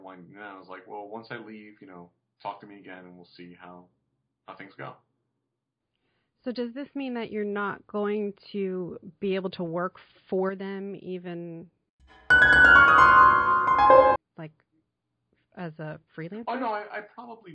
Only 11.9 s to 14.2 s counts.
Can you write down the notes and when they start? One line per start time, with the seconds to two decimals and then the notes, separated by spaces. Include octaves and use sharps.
12.30 F#6
12.42 G#6
12.53 F#6
12.65 F6
12.75 C#6
12.88 D#6
12.98 C6
13.67 C6
13.79 G#5
13.90 C5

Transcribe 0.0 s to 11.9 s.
winding down, I was like, well, once I leave, you know, talk to me again, and we'll see how how things go. So does this mean that you're not going to be able to work for them even